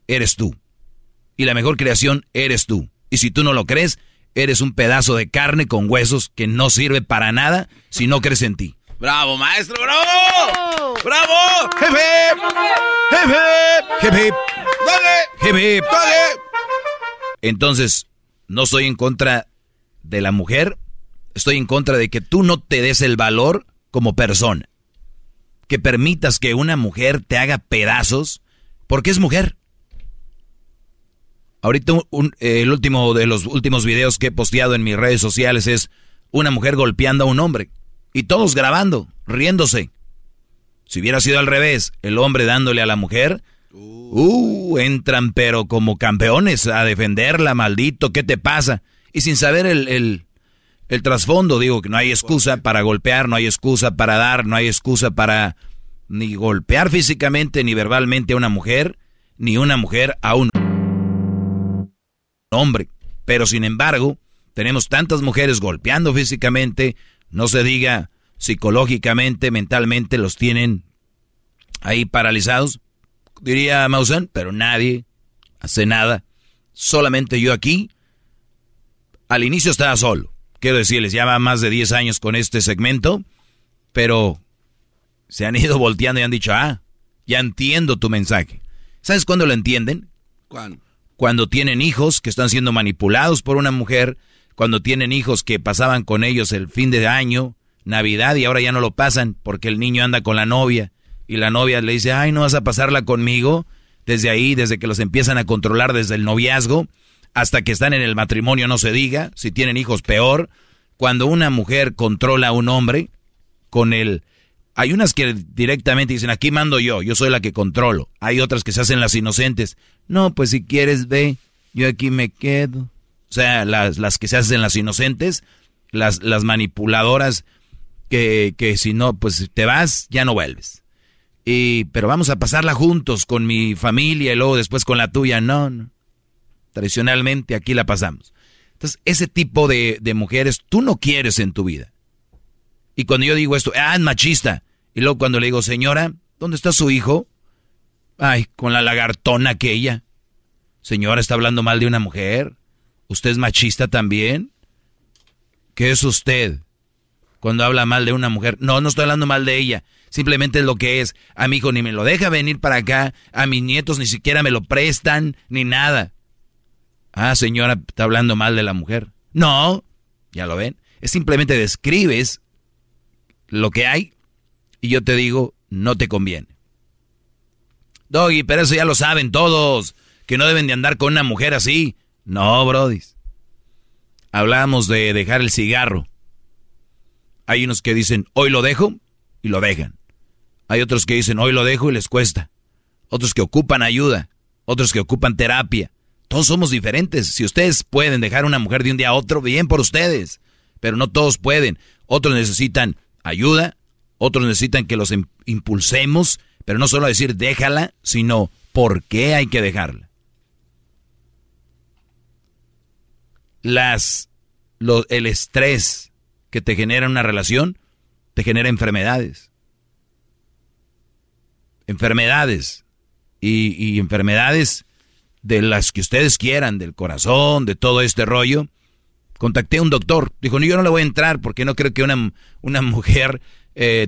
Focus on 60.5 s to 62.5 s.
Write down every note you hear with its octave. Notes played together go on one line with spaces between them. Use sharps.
G2 F3 G3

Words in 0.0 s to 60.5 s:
eres tú. Y la mejor creación eres tú. Y si tú no lo crees, eres un pedazo de carne con huesos que no sirve para nada si no crees en ti. ¡Bravo, maestro! ¡Bravo! ¡Bravo! ¡Hip, hip! ¡Hip, hip! Hip, hip. ¡Dale! Hip, hip. ¡Dale! Entonces, no estoy en contra de la mujer, estoy en contra de que tú no te des el valor como persona. Que permitas que una mujer te haga pedazos porque es mujer. Ahorita un- eh, el último de los últimos videos que he posteado en mis redes sociales es una mujer golpeando a un hombre. Y todos grabando, riéndose. Si hubiera sido al revés, el hombre dándole a la mujer, uh, entran pero como campeones a defenderla, maldito, ¿qué te pasa? Y sin saber el, el, el trasfondo, digo que no hay excusa para golpear, no hay excusa para dar, no hay excusa para ni golpear físicamente ni verbalmente a una mujer, ni una mujer a un